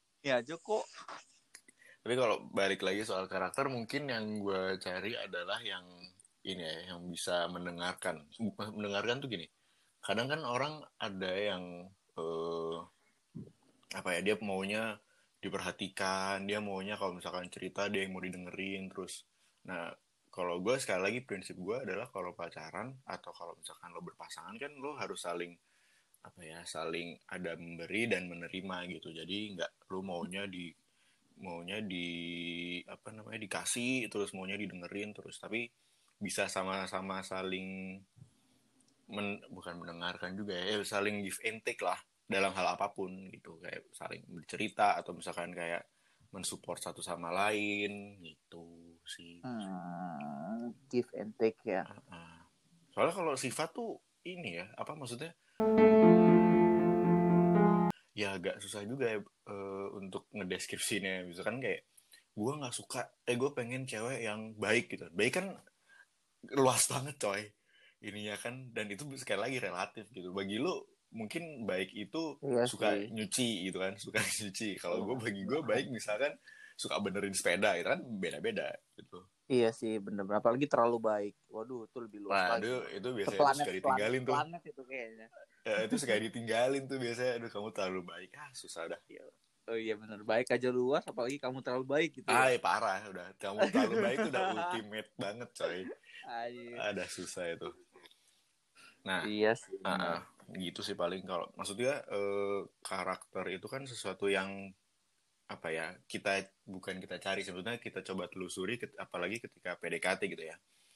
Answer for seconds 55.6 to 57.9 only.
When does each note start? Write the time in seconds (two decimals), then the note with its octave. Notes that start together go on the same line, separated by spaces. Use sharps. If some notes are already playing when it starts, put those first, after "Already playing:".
Already playing: A3
55.78 A3
56.02 F3
56.28 F3
56.53 F3
56.79 F3
57.04 F3
57.30 F3
57.55 G#3